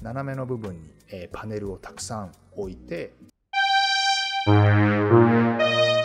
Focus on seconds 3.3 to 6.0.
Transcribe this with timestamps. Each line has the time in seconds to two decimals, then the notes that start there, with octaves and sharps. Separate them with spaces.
3.53 G5
4.46 G#2
5.10 A#2
5.59 D#5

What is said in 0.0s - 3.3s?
斜めの部分に、えパネルをたくさん置いて、